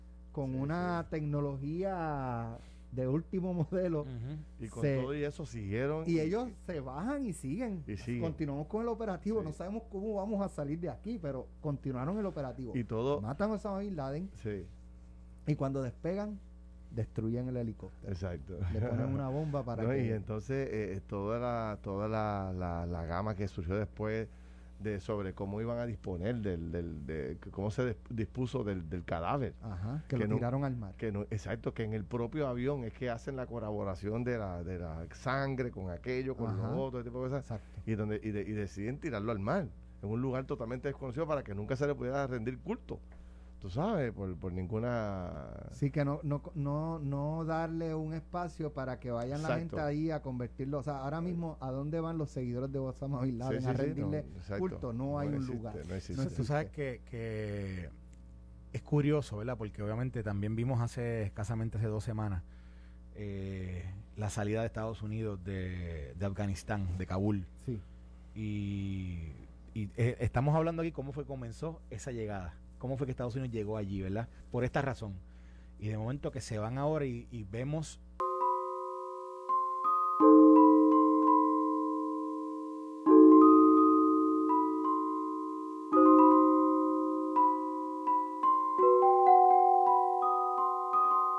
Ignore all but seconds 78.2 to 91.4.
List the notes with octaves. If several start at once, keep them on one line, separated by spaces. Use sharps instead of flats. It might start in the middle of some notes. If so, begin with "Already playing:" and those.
Already playing: F#4 C5 C6 D#6
B5
C6
D#6
D#4 A4 C5 C6
B5
C6
C6
B5
D#4 F#4 A4 C6
C6
D#6
D#6
B5
C6
D#4 F#4 C5 D#6
C6
B5
C6
B5
B5
C6
F#4 B4 C6
G5
F#5
G5
B5
D#6
C6
D#6
D#6
C6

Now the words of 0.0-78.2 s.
con Sí, una tecnología de último modelo. Y con se- todo y eso siguieron. Y ellos se bajan y siguen. Y siguen. Continuamos con el operativo. Sí. No sabemos cómo vamos a salir de aquí, pero continuaron el operativo. Y todo... Matan a Osama Bin Laden Sí, y cuando despegan, destruyen el helicóptero. exacto. Le ponen una bomba para No, que... Y entonces eh, toda, la, toda la, la, la gama que surgió después de sobre cómo iban a disponer del, del de cómo se dis- dispuso del, del cadáver. Ajá, que, que lo no- tiraron al mar. Que no, exacto, que en el propio avión es que hacen la colaboración de la, de la sangre con aquello, con Ajá. lo otro, ese tipo de cosas. Exacto. Y, donde, y, de- y deciden tirarlo al mar, en un lugar totalmente desconocido para que nunca se le pudiera rendir culto. Tú sabes, por, por ninguna... Sí, que no, no, no, no darle un espacio para que vayan la gente ahí a convertirlo. O sea, ahora mismo, ¿a dónde van los seguidores de Osama Bin Laden Sí, sí, a sí, rendirle no, culto? No hay un lugar. no existe. No Tú sabes que, que es curioso, ¿verdad? Porque obviamente también vimos hace escasamente hace dos semanas eh, la salida de Estados Unidos de, de Afganistán, de Kabul. Sí. Y, y, eh, estamos hablando aquí cómo fue que comenzó esa llegada. Cómo fue que Estados Unidos llegó allí, ¿verdad? Por esta razón. Y de momento que se van ahora y, y vemos